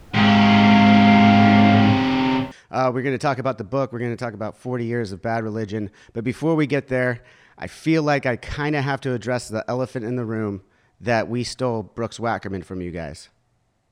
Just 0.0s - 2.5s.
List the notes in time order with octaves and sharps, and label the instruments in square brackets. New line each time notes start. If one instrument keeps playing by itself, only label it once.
[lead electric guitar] G#2 [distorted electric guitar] C3 C#4 [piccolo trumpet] F5